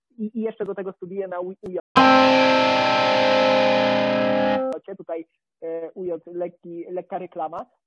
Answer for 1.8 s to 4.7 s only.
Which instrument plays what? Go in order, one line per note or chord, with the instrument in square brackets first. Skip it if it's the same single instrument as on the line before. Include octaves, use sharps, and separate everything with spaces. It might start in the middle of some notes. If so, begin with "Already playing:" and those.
[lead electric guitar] G#3 D4 [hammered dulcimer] C4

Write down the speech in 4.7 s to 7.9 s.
tutaj e, UJ lekki, lekka reklama,